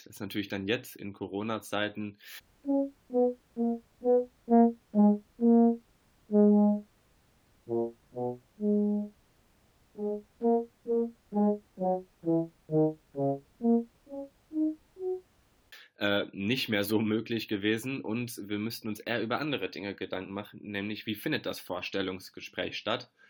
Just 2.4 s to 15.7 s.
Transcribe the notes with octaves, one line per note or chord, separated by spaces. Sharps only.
C#4
B3
A#3
B3
A#3
G#3
A#3
G#3
A#2
B2
G#3
G#3
A#3
A#3
G#3
F#3
E3
D#3
C#3
A#3
C#4
D#4
F#4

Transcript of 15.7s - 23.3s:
äh, nicht mehr so möglich gewesen und wir müssten uns eher über andere Dinge Gedanken machen, nämlich wie findet das Vorstellungsgespräch statt?